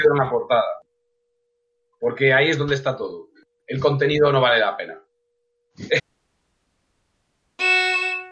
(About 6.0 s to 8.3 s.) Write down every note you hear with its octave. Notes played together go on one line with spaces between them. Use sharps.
F#4 E7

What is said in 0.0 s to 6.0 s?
quedo en la portada. Porque ahí es donde está todo. El contenido no vale la pena.